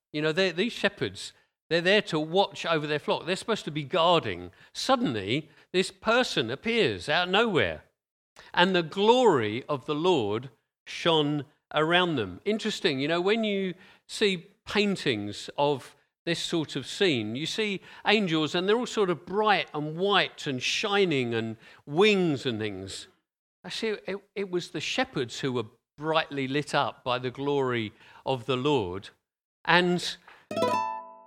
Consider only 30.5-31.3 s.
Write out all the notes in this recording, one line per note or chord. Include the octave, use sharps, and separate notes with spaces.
D#5
E5
B4
D#5
A5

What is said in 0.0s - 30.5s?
You know, these shepherds, they're there to watch over their flock. They're supposed to be guarding. Suddenly, this person appears out of nowhere, and the glory of the Lord shone around them. Interesting, you know, when you see paintings of this sort of scene, you see angels, and they're all sort of bright and white and shining and wings and things. Actually, it, it was the shepherds who were brightly lit up by the glory of the Lord. And